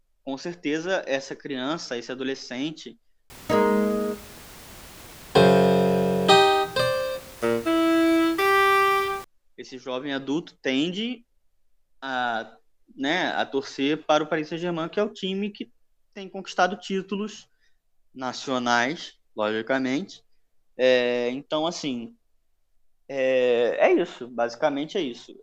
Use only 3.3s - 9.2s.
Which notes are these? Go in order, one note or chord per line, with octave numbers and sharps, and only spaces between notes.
G#3 A#3 D#4
F#2 C#3 C5
D#4 G4 D#6
C5 D5
A#2
E4
G4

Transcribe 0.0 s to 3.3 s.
com certeza essa criança, esse adolescente,